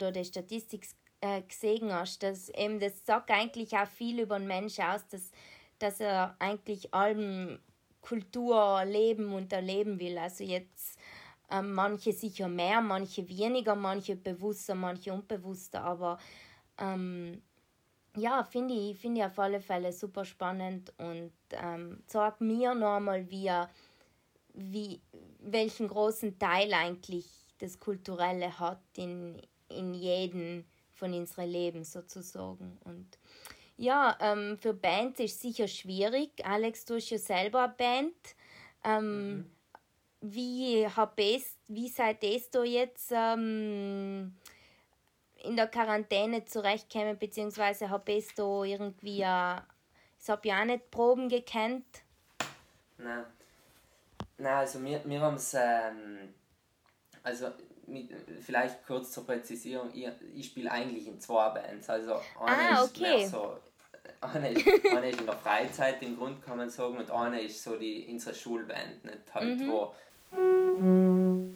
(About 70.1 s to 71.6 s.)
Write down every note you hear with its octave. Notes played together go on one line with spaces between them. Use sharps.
F#4
F#3